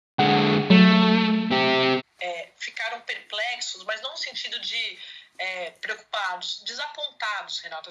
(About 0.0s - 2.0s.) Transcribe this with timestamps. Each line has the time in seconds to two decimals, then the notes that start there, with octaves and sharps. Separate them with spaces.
0.19 D3 G#3 F#5
0.70 F#3 A3
1.51 C4 G4